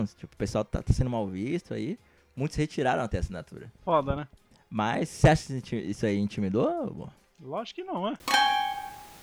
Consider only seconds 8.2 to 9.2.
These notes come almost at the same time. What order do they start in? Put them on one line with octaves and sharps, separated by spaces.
C#6 G#5 G5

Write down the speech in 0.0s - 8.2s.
Tipo, o pessoal tá, tá sendo mal visto aí. Muitos retiraram até a assinatura. Foda, né? Mas você acha que isso aí intimidou? Lógico que não, né?